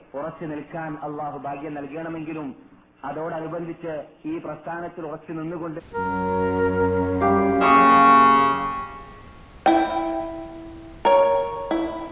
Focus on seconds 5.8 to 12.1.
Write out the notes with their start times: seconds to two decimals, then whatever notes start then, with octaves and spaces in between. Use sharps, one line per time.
5.93 F#2 F#3 C#4 A#4
7.21 G3 G4 F5
7.61 C#3 A#3 E5 C#6 D#6
9.66 E4 G5
11.05 A#4 C#5
11.71 E4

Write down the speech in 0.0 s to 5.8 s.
ഉറച്ചു നിൽക്കാൻ അള്ളാഹു ഭാഗ്യം നൽകണമെങ്കിലും അതോടനുബന്ധിച്ച് ഈ പ്രസ്ഥാനത്തിൽ ഉറച്ചു നിന്നുകൊണ്ട്